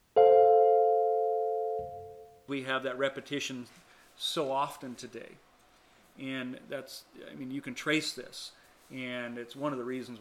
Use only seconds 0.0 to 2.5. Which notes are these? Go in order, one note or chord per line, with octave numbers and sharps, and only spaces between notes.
A4 C5 F5